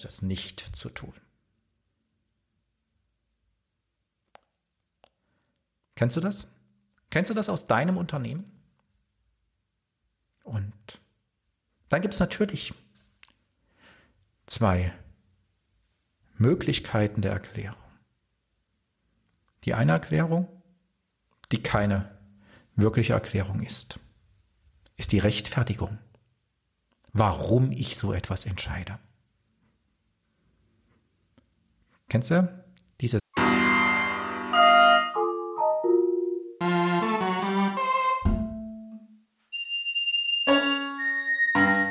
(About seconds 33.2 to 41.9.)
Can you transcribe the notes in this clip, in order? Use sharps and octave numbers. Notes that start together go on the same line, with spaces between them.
E2 G2 B2 C6
D#5 F5 D#6
F4 A4 G#5 C6 D6 D#6
D#5 A5 A#5 D#6
F4 F#4 A#4
F3
A3
F#3
G3
C5
A3
F7
C#4 C#5
A#6
G2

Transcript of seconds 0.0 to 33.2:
das nicht zu tun. Kennst du das? Kennst du das aus deinem Unternehmen? Und dann gibt es natürlich zwei Möglichkeiten der Erklärung. Die eine Erklärung, die keine wirkliche Erklärung ist, ist die Rechtfertigung, warum ich so etwas entscheide. Kennst du diese